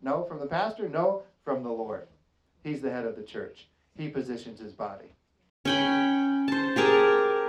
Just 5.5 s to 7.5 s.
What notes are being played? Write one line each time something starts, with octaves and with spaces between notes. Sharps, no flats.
C#4 G5 B5
C5 A5
G4 G#4 A#4 A5